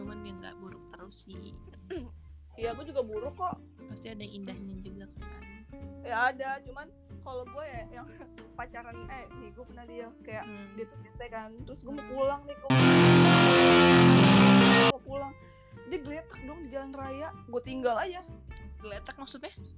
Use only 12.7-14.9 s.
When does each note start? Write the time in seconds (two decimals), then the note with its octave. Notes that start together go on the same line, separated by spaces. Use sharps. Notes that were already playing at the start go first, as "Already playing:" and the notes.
Already playing: C3
12.80 F3
13.02 C3
13.24 F4
13.47 C4
13.70 F3
13.92 C3
14.16 G3
14.37 C3
14.61 A#4